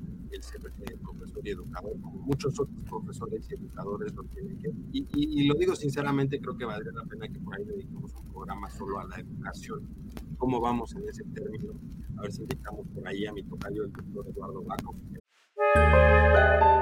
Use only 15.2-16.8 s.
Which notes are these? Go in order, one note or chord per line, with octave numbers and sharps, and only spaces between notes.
G#4 D5
D#2 A3 G6
C5
G4 D#5 E5 G5 F#6
A5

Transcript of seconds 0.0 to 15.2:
el ser eh, profesor y educador, como muchos otros profesores y educadores lo tienen que, y, y, lo digo sinceramente, creo que valdría la pena que por ahí dediquemos un programa solo a la educación. ¿Cómo vamos en ese término? A ver si invitamos por ahí a mi tocayo, el doctor Eduardo Baco, que ha